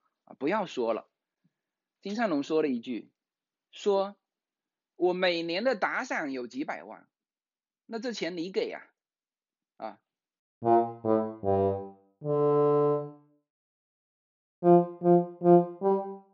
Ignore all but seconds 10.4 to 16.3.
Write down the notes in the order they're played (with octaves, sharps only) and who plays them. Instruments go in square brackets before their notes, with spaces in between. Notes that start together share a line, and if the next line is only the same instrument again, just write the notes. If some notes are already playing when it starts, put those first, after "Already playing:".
[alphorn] A#2
A2
G2
D3
F3
F3
F3
G3